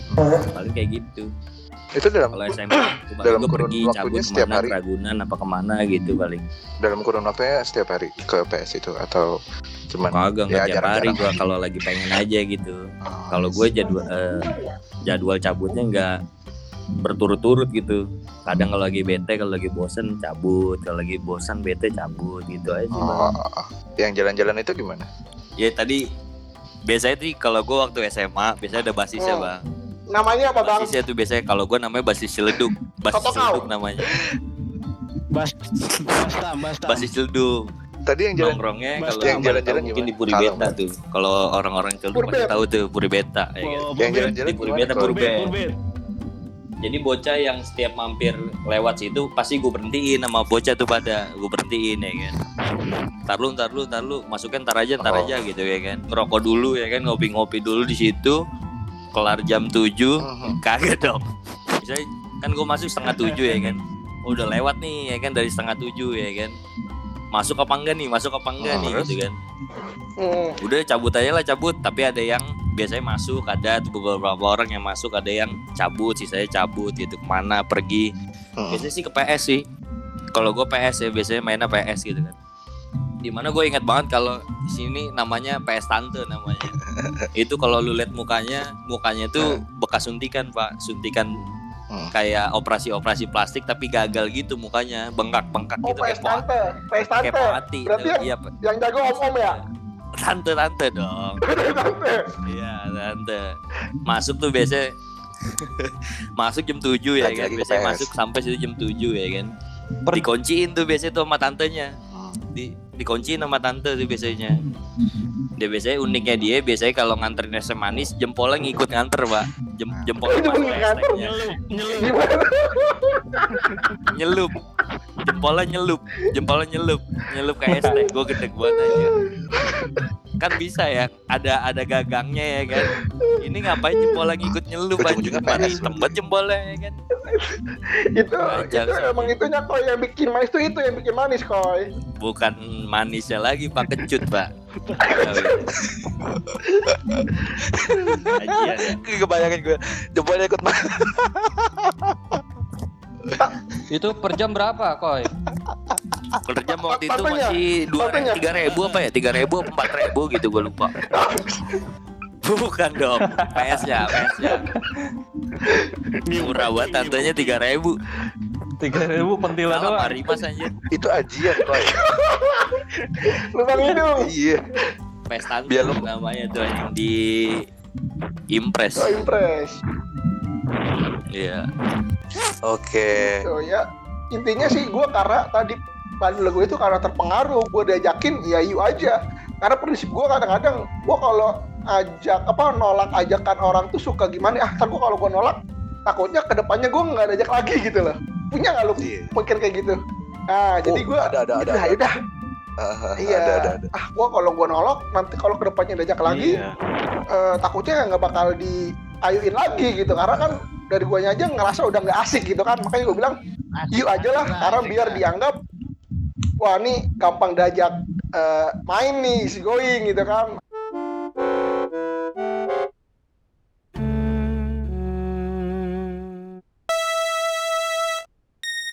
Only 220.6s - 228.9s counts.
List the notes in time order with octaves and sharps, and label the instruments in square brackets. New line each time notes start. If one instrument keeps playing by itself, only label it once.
[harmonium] A4
D4 F4
C#4 F#4 A4 B4 C5 G5
E4 B4
A3 G4 F#5
G4 G#4 C5 C#5 F5 F#5
[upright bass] C#2 [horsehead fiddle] A3
[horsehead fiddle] F#3
[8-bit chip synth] E5
A#6